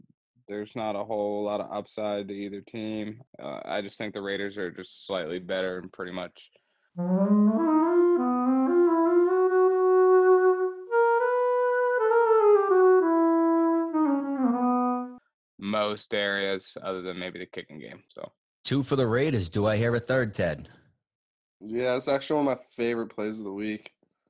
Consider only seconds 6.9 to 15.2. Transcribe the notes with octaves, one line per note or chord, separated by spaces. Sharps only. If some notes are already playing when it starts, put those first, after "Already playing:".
F3
F#3
G3
G#3
A3
E4
D#4
E4
F4
B3
C4
F4
E4
F4
F#4
F#4
F#4
A#4
B4
A4
A#4
A4
G#4
G4
F#4
E4
D#4
C#4
C#4
C4
A#3
B3